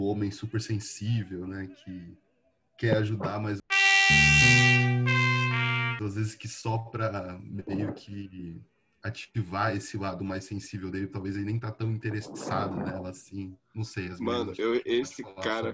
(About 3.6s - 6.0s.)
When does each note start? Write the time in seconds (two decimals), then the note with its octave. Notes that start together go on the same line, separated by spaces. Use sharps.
3.72 G4
4.10 D2
4.42 B2
5.07 C5
5.52 A#3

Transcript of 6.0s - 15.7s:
às vezes que só pra meio que ativar esse lado mais sensível dele, talvez ele nem tá tão interessado nela assim. Não sei. As Mano, eu- esse cara